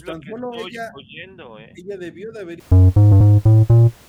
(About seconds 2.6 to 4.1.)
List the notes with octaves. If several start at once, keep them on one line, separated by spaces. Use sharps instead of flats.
F#2
G#2
G2
G#2
A2
A#2